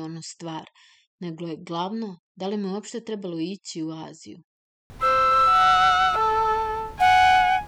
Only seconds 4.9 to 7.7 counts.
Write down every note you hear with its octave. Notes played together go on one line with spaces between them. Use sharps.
C5 E6
F#5
A4
F#5 G#5